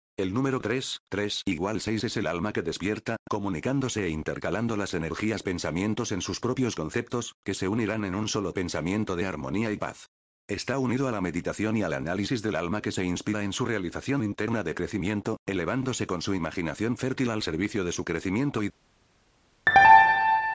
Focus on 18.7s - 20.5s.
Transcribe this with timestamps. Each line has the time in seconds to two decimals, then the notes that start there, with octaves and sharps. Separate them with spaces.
19.67 A6
19.76 G5
19.85 A5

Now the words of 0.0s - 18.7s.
El número 3, 3 igual 6 es el alma que despierta, comunicándose e intercalando las energías pensamientos en sus propios conceptos, que se unirán en un solo pensamiento de armonía y paz. Está unido a la meditación y al análisis del alma que se inspira en su realización interna de crecimiento, elevándose con su imaginación fértil al servicio de su crecimiento y